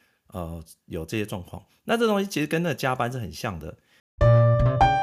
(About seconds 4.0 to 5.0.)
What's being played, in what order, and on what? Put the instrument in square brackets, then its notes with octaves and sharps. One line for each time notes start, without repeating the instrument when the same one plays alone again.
[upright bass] A#2 [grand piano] D5
[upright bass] B2
C3
[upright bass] C#3 [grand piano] G5